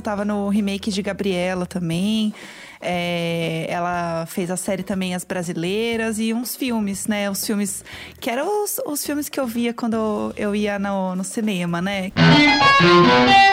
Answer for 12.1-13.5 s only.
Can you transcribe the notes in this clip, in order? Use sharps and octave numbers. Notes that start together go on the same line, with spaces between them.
E2
D4
G#5
C#5
F3
B2
G4